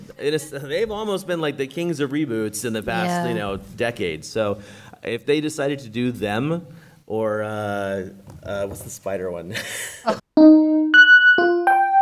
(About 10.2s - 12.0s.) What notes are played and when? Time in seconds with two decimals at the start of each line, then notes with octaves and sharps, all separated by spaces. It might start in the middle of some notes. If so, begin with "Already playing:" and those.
10.37 D#4
10.94 F#6
11.38 F4
11.67 G5